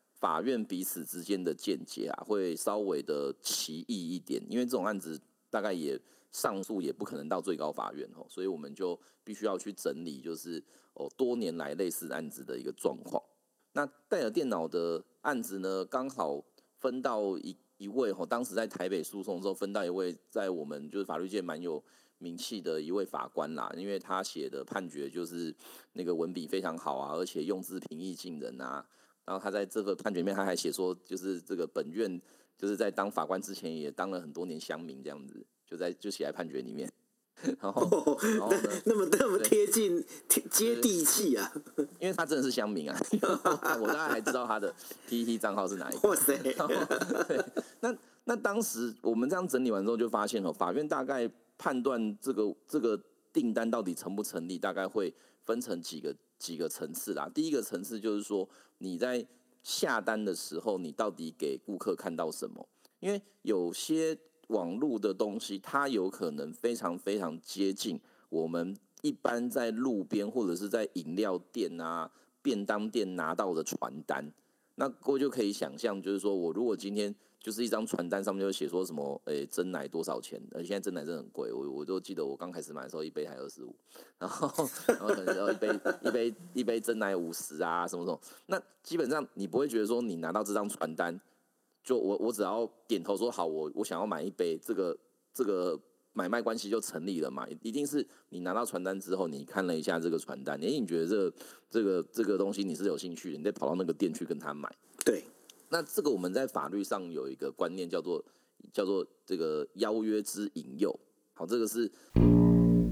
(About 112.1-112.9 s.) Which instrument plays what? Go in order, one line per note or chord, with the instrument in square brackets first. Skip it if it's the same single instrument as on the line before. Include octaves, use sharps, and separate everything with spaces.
[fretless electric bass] A#1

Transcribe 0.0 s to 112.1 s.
法院彼此之间的见解啊，会稍微的奇异一点，因为这种案子大概也上诉也不可能到最高法院吼，所以我们就必须要去整理，就是哦多年来类似案子的一个状况。那戴尔电脑的案子呢，刚好分到一一位吼，当时在台北诉讼的时候分到一位在我们就是法律界蛮有名气的一位法官啦，因为他写的判决就是那个文笔非常好啊，而且用字平易近人啊。然后他在这个判决里面他还写说，就是这个本院就是在当法官之前也当了很多年乡民这样子，就在就写在判决里面。然后，哦、然后那么那么贴近贴接地气啊！因为他真的是乡民啊，我大概还知道他的 PTT 账号是哪一个。哇塞！对，那那当时我们这样整理完之后，就发现哦，法院大概判断这个这个订单到底成不成立，大概会分成几个几个层次啦。第一个层次就是说，你在下单的时候，你到底给顾客看到什么？因为有些。网络的东西，它有可能非常非常接近我们一般在路边或者是在饮料店啊、便当店拿到的传单。那各位就可以想象，就是说我如果今天就是一张传单上面就写说什么，诶、欸，珍奶多少钱？呃，现在真奶真的很贵，我我都记得我刚开始买的时候一杯才二十五，然后然后可能要一杯一杯一杯真奶五十啊，什么什么。那基本上你不会觉得说你拿到这张传单。就我我只要点头说好，我我想要买一杯，这个这个买卖关系就成立了嘛。一定是你拿到传单之后，你看了一下这个传单，哎，你觉得这个这个这个东西你是有兴趣的，你得跑到那个店去跟他买。对，那这个我们在法律上有一个观念叫做叫做这个邀约之引诱。好，这个是